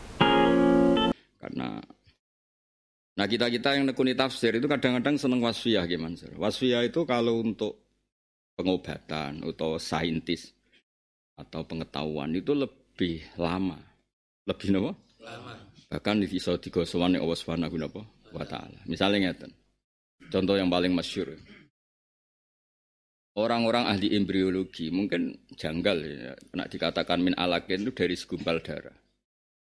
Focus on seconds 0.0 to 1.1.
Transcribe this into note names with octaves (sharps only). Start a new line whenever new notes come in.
F3 A#3 C#4 G#4 A#4
A4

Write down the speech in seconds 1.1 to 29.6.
karena nah kita kita yang nekuni tafsir itu kadang-kadang seneng wasfiyah gimana sih wasfiyah itu kalau untuk pengobatan atau saintis atau pengetahuan itu lebih lama lebih nopo lama bahkan di bisa digosowan Allah Subhanahu wa taala. Misalnya ngeten. Contoh yang paling masyur. Orang-orang ahli embriologi mungkin janggal ya, nak dikatakan min alakin itu dari segumpal darah.